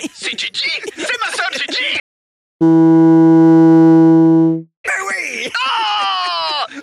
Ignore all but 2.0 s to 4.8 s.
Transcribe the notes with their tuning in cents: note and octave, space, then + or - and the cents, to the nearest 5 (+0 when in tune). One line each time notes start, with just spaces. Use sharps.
E3 -20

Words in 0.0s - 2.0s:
C'est Gigi! C'est ma soeur Gigi!